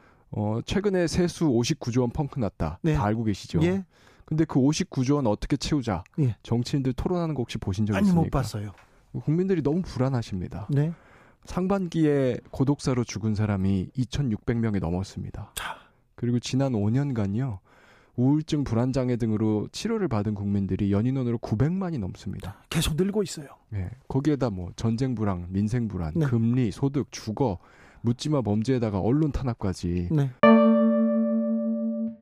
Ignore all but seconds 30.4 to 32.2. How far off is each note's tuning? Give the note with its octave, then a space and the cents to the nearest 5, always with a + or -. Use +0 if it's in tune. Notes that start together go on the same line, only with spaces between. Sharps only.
A3 +35 D5 +0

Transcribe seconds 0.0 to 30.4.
어, 최근에 세수 59조 원 펑크 났다. 네. 다 알고 계시죠? 예. 근데 그 59조 원 어떻게 채우자? 예. 정치인들 토론하는 거 혹시 보신 적 있습니까? 아니, 못 봤어요. 국민들이 너무 불안하십니다. 네. 상반기에 고독사로 죽은 사람이 2,600명이 넘었습니다. 자. 그리고 지난 5년간요. 우울증, 불안장애 등으로 치료를 받은 국민들이 연인원으로 900만이 넘습니다. 계속 늘고 있어요. 네. 거기에다 뭐 전쟁 불안, 민생 불안, 네. 금리, 소득, 주거, 묻지마 범죄에다가 언론 탄압까지 네.